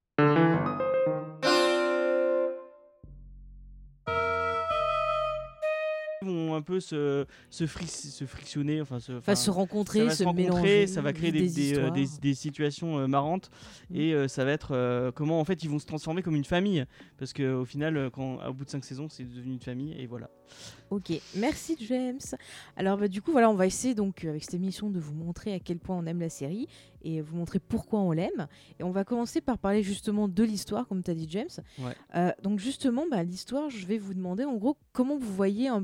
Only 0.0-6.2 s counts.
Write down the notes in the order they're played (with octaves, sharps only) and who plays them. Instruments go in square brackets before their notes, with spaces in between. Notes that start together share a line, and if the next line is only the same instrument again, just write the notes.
[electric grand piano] D3
E3
G1
D#6
C5
C5
D#3
[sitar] C4 D4 F4
[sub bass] F#1
[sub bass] F2 [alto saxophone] A#4 [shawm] E5
[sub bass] F1 [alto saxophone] D#5
[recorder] D#5